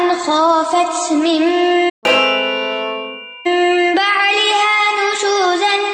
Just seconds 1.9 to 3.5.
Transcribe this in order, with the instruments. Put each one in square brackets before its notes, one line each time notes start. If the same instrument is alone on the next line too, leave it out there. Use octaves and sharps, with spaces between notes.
[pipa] G#3 C4 [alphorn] A3 [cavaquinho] B4 E5 C6 [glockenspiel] D7 F7